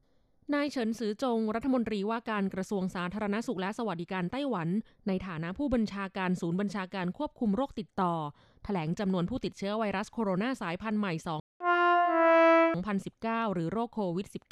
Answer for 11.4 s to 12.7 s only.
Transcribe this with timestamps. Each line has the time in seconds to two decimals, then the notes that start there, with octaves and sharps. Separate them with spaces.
11.63 F4
12.07 E4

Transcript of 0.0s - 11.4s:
นายเฉินซือจงรัฐมนตรีว่าการกระทรวงสาธารณสุขและสวัสดิการไต้หวันในฐานะผู้บัญชาการศูนย์บัญชาการควบคุมโรคติดต่อแถลงจำนวนผู้ติดเชื้อไวรัสโคโรนาสายพันธุ์ใหม่